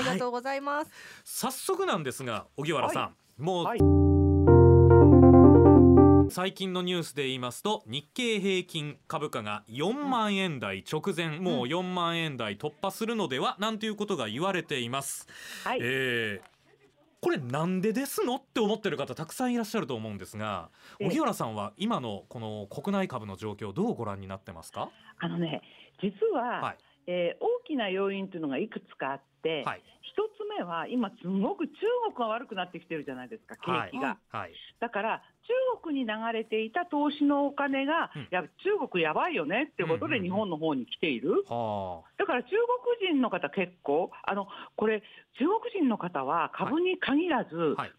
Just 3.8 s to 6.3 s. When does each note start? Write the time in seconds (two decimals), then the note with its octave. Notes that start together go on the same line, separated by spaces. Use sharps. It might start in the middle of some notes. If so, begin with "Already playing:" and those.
Already playing: F2 D3 D4 G4
4.47 F2 C3 F4 A#4
4.90 F4 A#4
5.01 D4 G4
5.12 C4 F4
5.22 C4 F4
5.33 C4 F4
5.44 D4 G4
5.55 F4 A#4
5.65 D4 G4
5.76 C4 F4
5.97 D4 G4